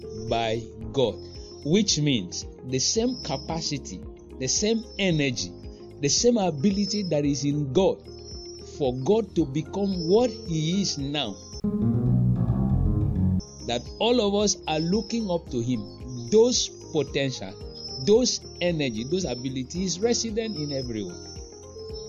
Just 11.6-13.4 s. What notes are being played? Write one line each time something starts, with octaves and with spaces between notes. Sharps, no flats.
G#3
A#2
B2
B1
A#1
C2
F1
G#2
C#2
F#2